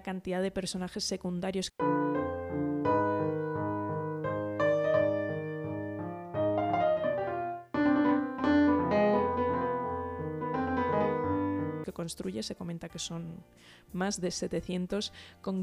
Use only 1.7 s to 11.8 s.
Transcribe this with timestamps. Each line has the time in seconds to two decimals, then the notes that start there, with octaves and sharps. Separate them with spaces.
1.80 D3 F3 B4
2.15 F2 C5
2.49 D3 F3
2.85 G#2 B4
3.19 D#3
3.55 G#2
3.89 D#3
4.24 G#2 C5
4.60 D#3 D5
4.84 D#5
4.94 G#2 D5
5.29 D#3
5.64 G#2
5.99 F3
6.34 G#2 D#5
6.58 F5
6.69 F3 F5
6.80 D#5
6.97 D#5
7.04 B2 D5
7.18 G4
7.27 F4
7.74 B2 D4
7.86 C4
7.96 D4
8.04 B3
8.09 C4
8.38 C4
8.43 F2 D4
8.67 B3
8.79 C3 F3
8.91 G#3
9.13 F2 B3
9.37 B3
9.49 C3 F3 C4
9.61 B3
9.83 F2
10.19 D#3
10.41 B3
10.53 F2 C4
10.67 C4
10.77 B3
10.88 D#3 G#3
11.00 B3
11.24 G2
11.59 D#3